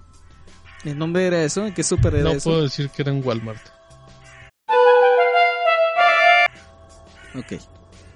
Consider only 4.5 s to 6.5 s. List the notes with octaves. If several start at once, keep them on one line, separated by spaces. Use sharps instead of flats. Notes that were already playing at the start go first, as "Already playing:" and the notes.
B4 A5
G#5
G5
F5
F5
E5
D5 F5
E5
F5